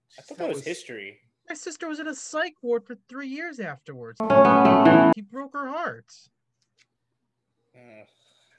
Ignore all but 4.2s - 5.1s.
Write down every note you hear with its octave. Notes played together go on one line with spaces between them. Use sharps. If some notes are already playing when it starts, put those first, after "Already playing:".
Already playing: A3
C#4
B3
A3
E3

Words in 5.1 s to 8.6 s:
He broke her heart. Uh,